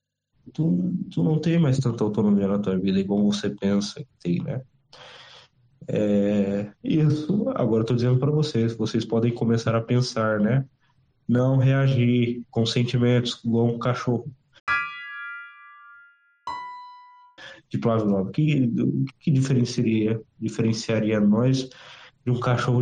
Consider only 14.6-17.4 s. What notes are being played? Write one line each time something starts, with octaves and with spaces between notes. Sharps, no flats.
D6 F6 G#6 B6 D7 D#7
B5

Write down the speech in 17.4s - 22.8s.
de Pavlov. O que, que diferenciaria, diferenciaria nós de um cachorro